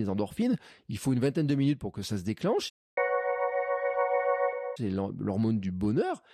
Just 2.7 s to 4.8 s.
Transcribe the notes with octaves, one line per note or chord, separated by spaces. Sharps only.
B4 C#5 F#5 A#5 C#6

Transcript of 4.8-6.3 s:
C'est l'hormone du bonheur.